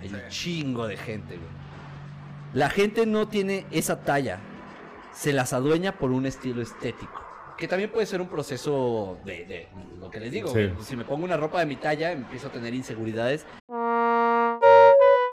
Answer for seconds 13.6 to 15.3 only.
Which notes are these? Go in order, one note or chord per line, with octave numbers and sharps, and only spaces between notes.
A#3
A#4 C#5
B4